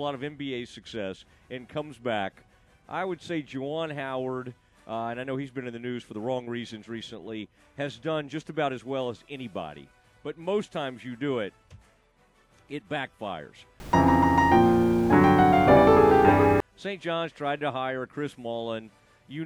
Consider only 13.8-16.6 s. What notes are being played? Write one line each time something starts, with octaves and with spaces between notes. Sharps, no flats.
F2 C#3 E3 A#5
A#5
A#5
A#5
A#2 F3 G5
G2 D3 F#3 G#5
G5
F#5
F5
E2 C#3 E3 G3 D5
D5
A4
G#4
G4
G2 E3 G3 G4
G#4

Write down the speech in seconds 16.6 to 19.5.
St. John's tried to hire Chris Mullin. You